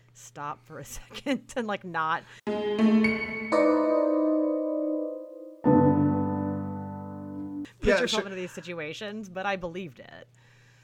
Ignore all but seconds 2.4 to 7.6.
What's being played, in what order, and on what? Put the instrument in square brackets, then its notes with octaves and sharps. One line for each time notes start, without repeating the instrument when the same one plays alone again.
[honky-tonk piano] G#3
A3
C#7
[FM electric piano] D#4 E4 B4 C5 D5 D#5
[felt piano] G2 D3 B3 A5